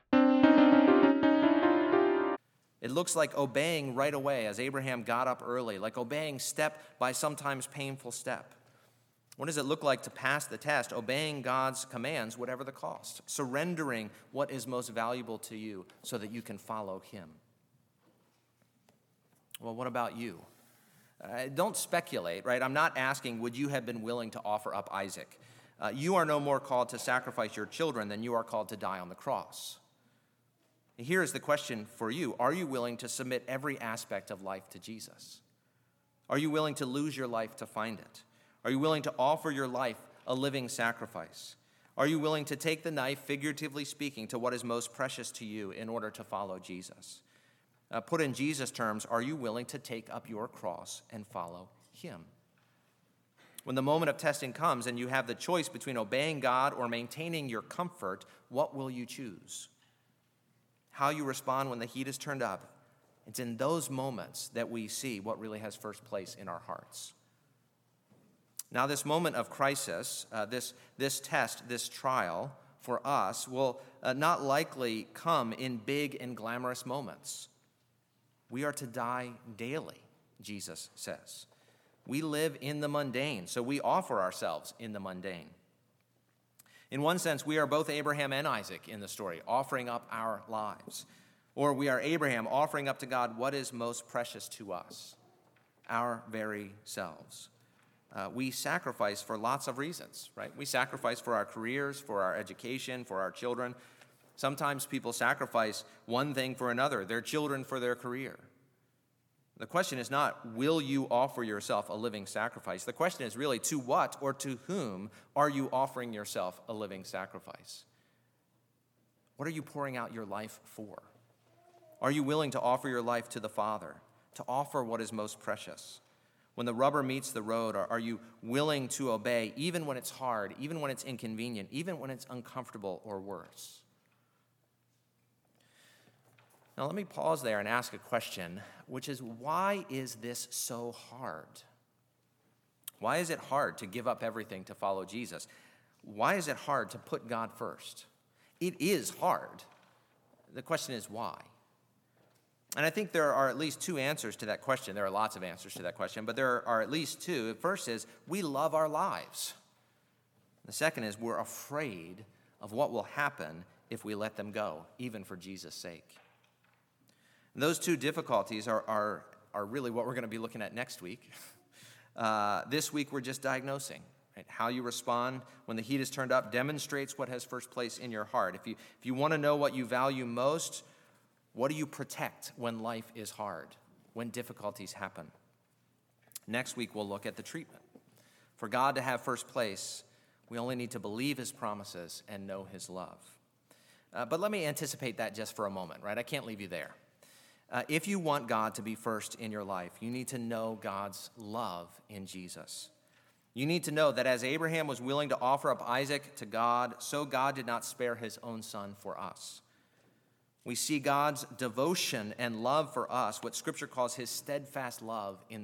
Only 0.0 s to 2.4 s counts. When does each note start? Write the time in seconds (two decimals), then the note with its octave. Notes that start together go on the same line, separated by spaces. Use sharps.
0.13 C4 D4
0.43 C#4 D#4
0.58 C4 D4
0.72 C#4 D#4
0.87 F4 G4
1.03 C#4 D#4
1.23 C#4 D#4
1.42 D4 E4
1.63 D#4 F4
1.92 F4 G4